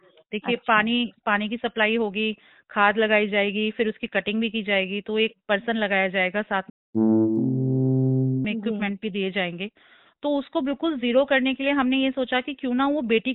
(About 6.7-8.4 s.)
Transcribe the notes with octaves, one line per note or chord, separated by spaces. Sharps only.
A2
C3